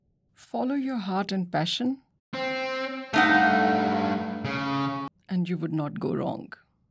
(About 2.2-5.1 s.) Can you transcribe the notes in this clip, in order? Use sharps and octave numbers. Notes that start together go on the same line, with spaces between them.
C4
G2 A3 D#4 F5 F#5
C#3